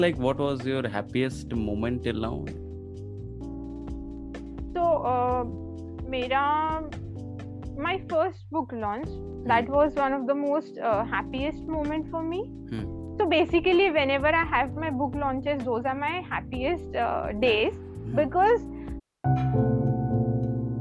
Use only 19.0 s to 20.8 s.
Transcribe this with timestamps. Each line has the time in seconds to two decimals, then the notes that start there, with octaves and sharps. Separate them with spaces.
19.24 C2 F#5
19.53 A#2 A3 C4
19.81 C2
20.10 A#2 A3 C4